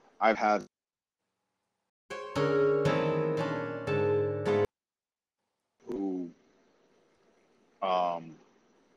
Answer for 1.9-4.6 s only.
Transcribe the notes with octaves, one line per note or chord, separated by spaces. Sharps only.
C5 C#5 G5
D3 C#4 G#4 A#4 A#5
D#3 E3 F#3 A3 B3 C4
A#2 C#4 D4
G#2 D3 A5
G#2 A3 B3 F4 F5 F#5